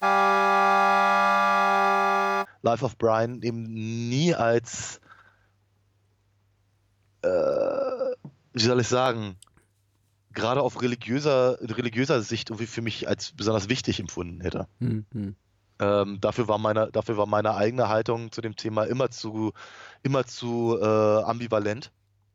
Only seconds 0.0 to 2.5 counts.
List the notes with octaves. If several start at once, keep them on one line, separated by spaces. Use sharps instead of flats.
G3 G4 F5 G#5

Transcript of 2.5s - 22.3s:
Life of Brian eben nie als, äh, wie soll ich sagen, gerade auf religiöser, religiöser Sicht irgendwie für mich als besonders wichtig empfunden hätte. Hm, hm. Ähm, dafür war meine, dafür war meine eigene Haltung zu dem Thema immer zu, immer zu äh, ambivalent,